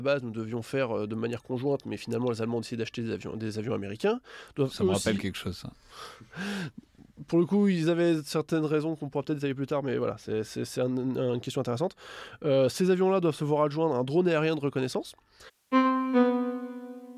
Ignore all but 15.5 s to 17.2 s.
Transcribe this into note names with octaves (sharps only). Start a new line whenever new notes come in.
C4
B3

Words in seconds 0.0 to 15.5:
base, nous devions faire euh, de manière conjointe, mais finalement les Allemands ont décidé d'acheter des avions, des avions américains. ça me rappelle quelque chose, ça. pour le coup, ils avaient certaines raisons qu'on pourra peut-être détailler plus tard, mais voilà, c'est une question intéressante. Euh, ces avions-là doivent se voir adjoindre un drone aérien de reconnaissance.